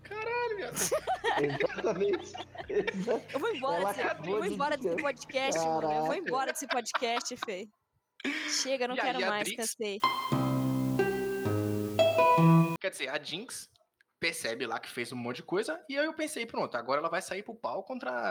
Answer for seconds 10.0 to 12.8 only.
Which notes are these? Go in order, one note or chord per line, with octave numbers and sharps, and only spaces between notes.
C6
C2
G4
G#2
E5
B4
E3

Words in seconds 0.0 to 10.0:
Caralho, viado. Exatamente. Exa- Eu vou embora, desse, eu vou de embora dizer. desse podcast, mano. Eu vou embora desse podcast, Fê. Chega, não E aí quero a mais, Drix- cansei.